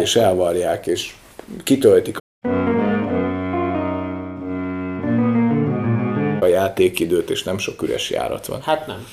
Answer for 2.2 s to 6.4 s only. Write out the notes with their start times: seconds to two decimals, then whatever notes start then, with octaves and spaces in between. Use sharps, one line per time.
2.45 F#2 B3
2.67 A#3
2.78 G#2
2.89 A#3
3.02 D4
3.10 F#2 B3
3.53 F4
3.75 D#4
4.38 F#2
5.03 A#2 D4
5.18 B3
5.35 A#3
5.51 D3
5.67 G#2 B2
5.84 A#2
5.99 B2
6.16 D3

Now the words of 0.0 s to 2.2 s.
és elvarják, és kitöltik